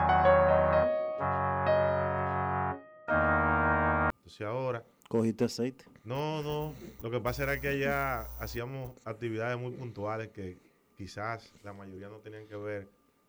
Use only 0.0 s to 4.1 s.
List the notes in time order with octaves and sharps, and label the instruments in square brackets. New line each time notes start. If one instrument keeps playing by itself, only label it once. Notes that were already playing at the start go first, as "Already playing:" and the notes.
Already playing: [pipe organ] E2 D#3 F#3 [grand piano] G#5
[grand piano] F#5
C#5
D#5
D#5
[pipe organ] F#2 C#3 F#3
[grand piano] D#5
[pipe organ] E2 D#3 A#3 D#4 A#4 [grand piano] D#5